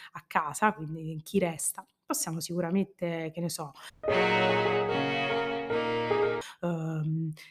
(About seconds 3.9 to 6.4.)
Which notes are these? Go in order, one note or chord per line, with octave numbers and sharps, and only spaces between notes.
D#5
A#2 F#3 D#4 F#4 G#4 C#5
G#4
G#4
C#3 A#3 C#4 F#4 A#4
A#4
A#2 A#3 D#4 A#4
G#4
A#4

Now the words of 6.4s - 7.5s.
uhm,